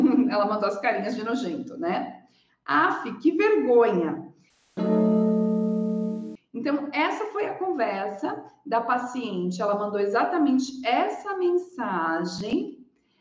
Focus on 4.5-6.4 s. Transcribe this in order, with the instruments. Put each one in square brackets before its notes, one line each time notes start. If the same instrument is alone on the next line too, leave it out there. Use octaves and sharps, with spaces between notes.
[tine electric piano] F#3 A3 D#4 A4 D#5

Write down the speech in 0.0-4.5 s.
Ela mandou as carinhas de nojento, né? Af, que vergonha.